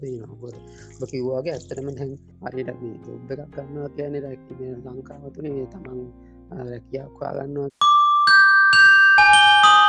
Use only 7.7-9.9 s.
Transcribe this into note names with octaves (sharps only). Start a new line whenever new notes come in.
D6
G6
G6 F7
G#5
G7
D#6 F#7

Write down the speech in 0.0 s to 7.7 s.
තියෙනකොද බ කිව්වාගේ ඇත්තටම දැන් අරිට මේ ජොබ් එකක් ගන්නවා කියන්නේ රැකි ලංකාව තුළේ තමන් රැකියක් හොයාගන්නවා